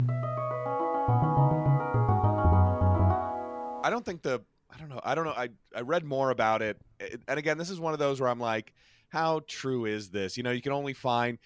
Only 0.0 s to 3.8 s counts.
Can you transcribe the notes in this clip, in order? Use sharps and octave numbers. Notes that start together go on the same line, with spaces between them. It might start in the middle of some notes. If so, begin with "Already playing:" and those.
Already playing: B2
E5
D#5
C#5
B4
C#4
E4
C#4
A#2 B3
D#3 C#4
C#3 D#4
D#3 B4
C#3 B4
A#4
A#2 G#4
G#2 F#4
G#2 D#4
C#4
E2
F#2 B3
C#4
F#2 C#4
F#2 E4
F#4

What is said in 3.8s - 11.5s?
I don't think the. I don't know. I don't know. I I read more about it, and again, this is one of those where I'm like, how true is this? You know, you can only find.